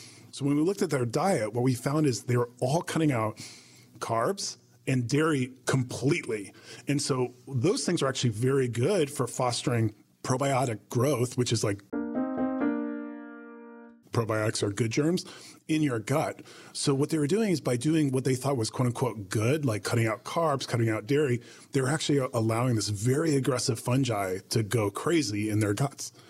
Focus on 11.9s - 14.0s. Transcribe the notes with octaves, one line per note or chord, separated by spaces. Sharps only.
A#3 D4
C4 D#4
C4 D#4
A#3 D4